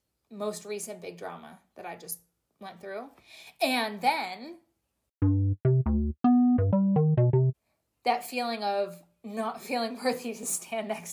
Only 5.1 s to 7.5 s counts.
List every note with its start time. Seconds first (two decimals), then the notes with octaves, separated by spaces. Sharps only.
5.22 G2
5.65 C3
5.86 D2
6.24 B3
6.58 G2
6.73 G3
6.96 D#3
7.17 B2
7.33 C3